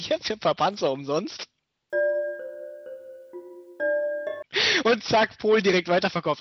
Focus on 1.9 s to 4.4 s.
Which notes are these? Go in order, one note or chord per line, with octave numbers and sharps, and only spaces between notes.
F4 D5
C5
C5
F4
D#4 D5
G4 D#5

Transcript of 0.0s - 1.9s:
hier habt ihr ein paar Panzer umsonst.